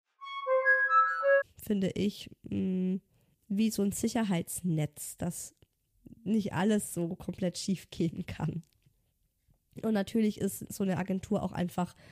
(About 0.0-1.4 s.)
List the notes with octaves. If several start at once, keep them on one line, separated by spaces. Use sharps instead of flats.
C#6
C5
G#6
E6
F#6
C#5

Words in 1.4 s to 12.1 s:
finde ich, mm, wie so ein Sicherheitsnetz, das nicht alles so komplett schief gehen kann. Und natürlich ist so eine Agentur auch einfach